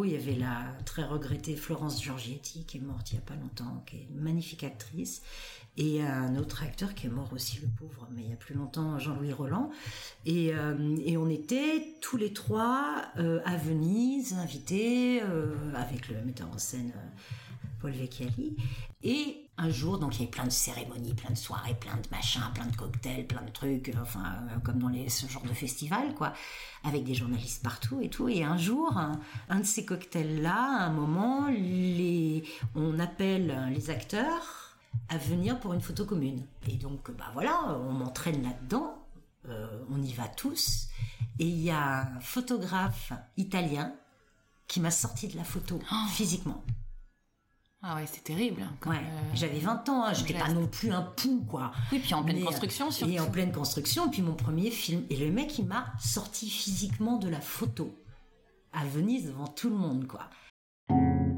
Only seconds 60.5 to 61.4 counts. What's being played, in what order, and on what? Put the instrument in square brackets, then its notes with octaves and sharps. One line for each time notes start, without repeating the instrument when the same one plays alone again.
[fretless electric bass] F2 A2 C#3 [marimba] C4 F#5